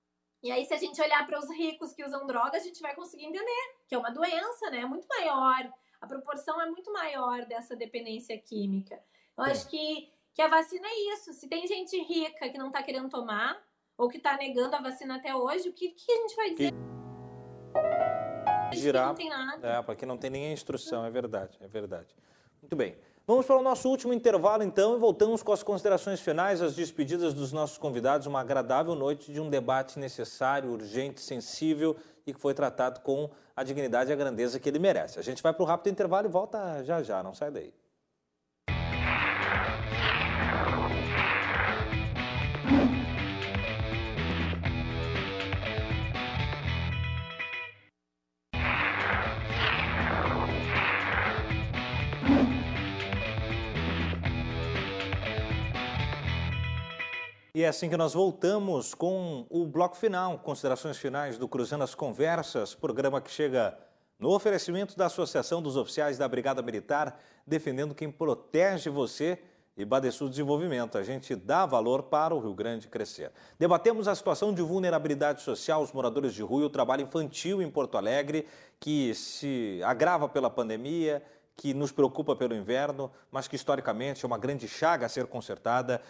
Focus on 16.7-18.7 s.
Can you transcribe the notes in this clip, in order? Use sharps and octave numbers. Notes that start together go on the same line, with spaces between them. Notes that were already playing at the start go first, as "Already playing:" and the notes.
Already playing: C2 B2 G#3 B3
D#5
E5
F5
E5 F#5
F#5 G#5